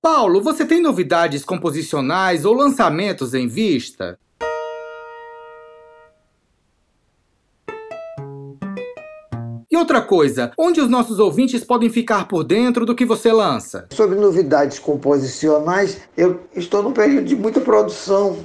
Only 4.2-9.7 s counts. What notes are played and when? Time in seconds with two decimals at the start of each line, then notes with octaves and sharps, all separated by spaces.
4.41 A#4 D#5
7.68 A4
7.91 E5
8.18 C#3
8.62 G3
8.77 B4
8.97 D#5
9.32 A#2